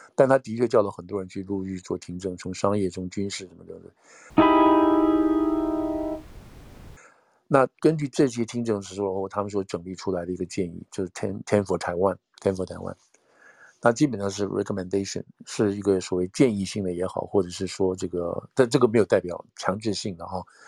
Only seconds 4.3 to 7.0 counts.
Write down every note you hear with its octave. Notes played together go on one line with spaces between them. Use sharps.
D#4 E4 G4 G#4 B5